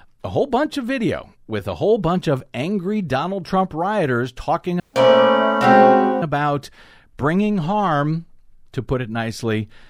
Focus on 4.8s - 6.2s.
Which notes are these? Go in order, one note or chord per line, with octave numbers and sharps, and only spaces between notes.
A3 A#3 C#4 C5 D5 E5 B5
G#3 C4 F#4 G4